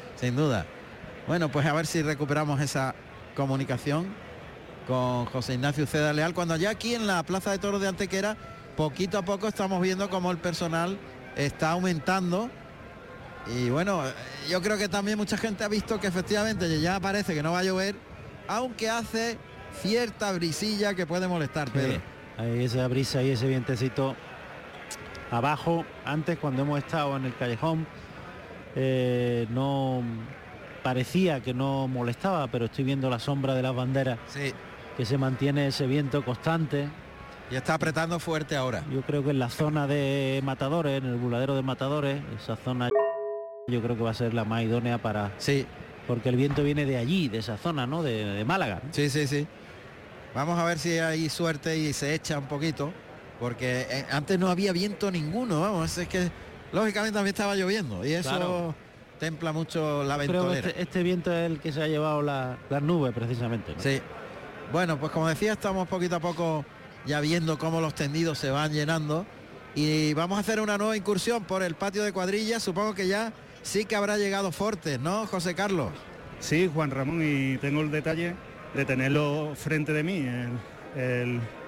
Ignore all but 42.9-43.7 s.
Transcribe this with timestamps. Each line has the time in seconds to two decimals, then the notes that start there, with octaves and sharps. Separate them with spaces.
42.91 G#4
42.95 E5
42.99 B5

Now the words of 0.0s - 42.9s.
sin duda. Bueno, pues a ver si recuperamos esa comunicación con José Ignacio Ceda Leal, cuando ya aquí en la Plaza de Toros de Antequera, poquito a poco estamos viendo cómo el personal está aumentando. Y bueno, eh, yo creo que también mucha gente ha visto que efectivamente ya parece que no va a llover, aunque hace cierta brisilla que puede molestar, Pedro. Sí, Ahí esa brisa y ese vientecito abajo. Antes cuando hemos estado en el callejón eh, no parecía que no molestaba, pero estoy viendo la sombra de las banderas Sí, que se mantiene ese viento constante Y está apretando fuerte ahora. Yo creo que en la zona de matadores, en el buladero de matadores, esa zona